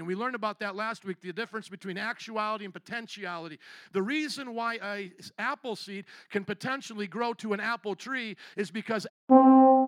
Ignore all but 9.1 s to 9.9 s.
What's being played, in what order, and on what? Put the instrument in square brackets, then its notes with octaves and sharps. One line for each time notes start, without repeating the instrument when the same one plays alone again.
[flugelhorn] C4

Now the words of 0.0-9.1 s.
And we learned about that last week the difference between actuality and potentiality. The reason why a apple seed can potentially grow to an apple tree is because